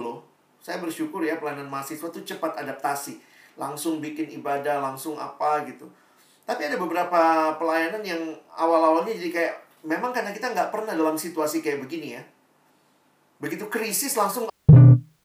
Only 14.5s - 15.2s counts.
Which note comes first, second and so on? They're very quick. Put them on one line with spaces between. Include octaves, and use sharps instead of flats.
D#3 B2 D4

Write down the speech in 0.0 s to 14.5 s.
loh. Saya bersyukur ya pelayanan mahasiswa itu cepat adaptasi. Langsung bikin ibadah, langsung apa gitu. Tapi ada beberapa pelayanan yang awal-awalnya jadi kayak, memang karena kita nggak pernah dalam situasi kayak begini ya. Begitu krisis langsung,